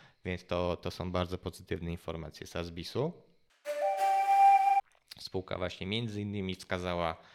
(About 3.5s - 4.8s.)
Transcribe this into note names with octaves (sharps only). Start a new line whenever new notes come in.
D5
G5
G5